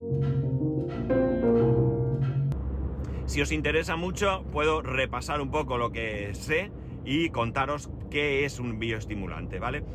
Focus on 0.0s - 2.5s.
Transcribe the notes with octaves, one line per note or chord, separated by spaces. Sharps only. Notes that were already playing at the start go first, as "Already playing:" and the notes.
Already playing: F#2 A#3
C#2
C3
C3
D#3
F3
A#1
F3 C4
A#1
A#2 A#3
C2
C2
C2
F#1
F#1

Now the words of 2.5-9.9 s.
Si os interesa mucho, puedo repasar un poco lo que sé y contaros qué es un bioestimulante, ¿vale?